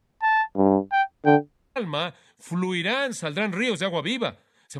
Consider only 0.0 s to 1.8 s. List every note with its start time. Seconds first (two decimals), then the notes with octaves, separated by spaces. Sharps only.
0.23 A5
0.57 G2
0.92 G5
1.25 D3 G5